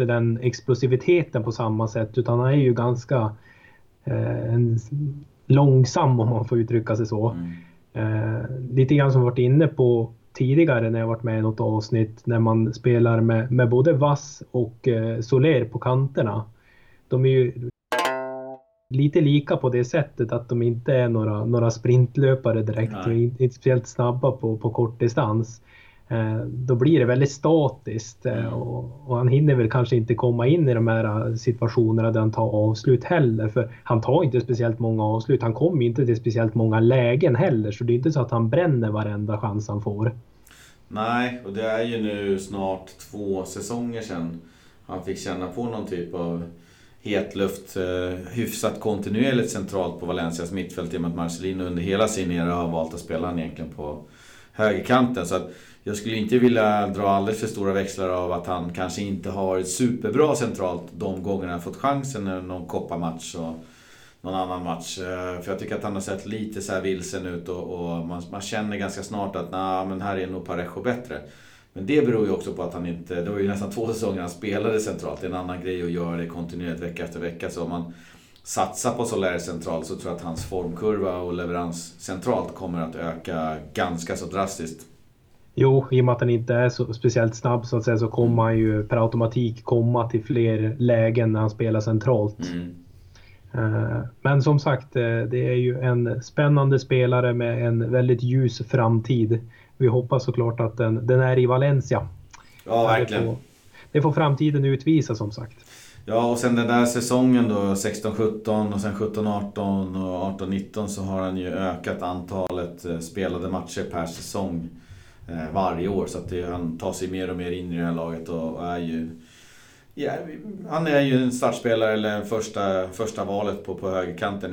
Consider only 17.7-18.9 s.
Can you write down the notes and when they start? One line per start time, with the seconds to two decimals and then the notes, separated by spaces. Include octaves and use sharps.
17.92 B2
17.99 F3
18.05 C3